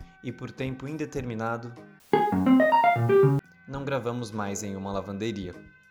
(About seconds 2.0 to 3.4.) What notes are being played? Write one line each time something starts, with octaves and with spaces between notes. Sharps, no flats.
G#4
F#2
C4
D#5
A#5
F5
A#2
G4
C#3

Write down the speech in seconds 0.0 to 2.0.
e por tempo indeterminado